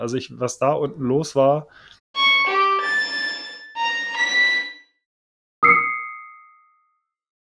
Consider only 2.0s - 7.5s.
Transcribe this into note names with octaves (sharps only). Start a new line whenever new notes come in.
C#6
G4
A6
A#5
B6
D#6 E6 C7 C#7